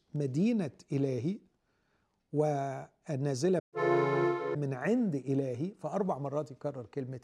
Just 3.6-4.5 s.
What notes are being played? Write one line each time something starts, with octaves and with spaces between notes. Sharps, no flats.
C#3 E3 F4 A4
C#3 E3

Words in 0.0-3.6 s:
مدينة إلهي والنازلة